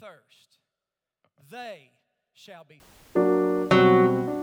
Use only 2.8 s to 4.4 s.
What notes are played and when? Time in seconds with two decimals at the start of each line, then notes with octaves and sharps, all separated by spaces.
3.15 F#3 A#3 D4 F#4
3.71 B2 F#3 G3 C4
4.28 D4